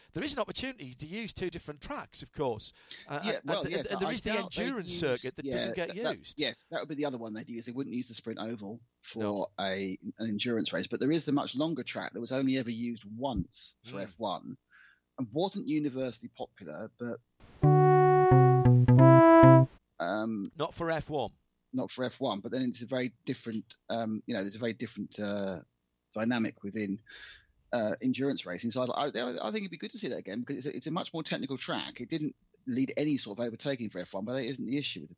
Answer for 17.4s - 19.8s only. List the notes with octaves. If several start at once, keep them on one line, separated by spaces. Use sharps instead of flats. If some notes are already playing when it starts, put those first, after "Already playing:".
D3 F#4
C3
B2
B2
C3 E4
C3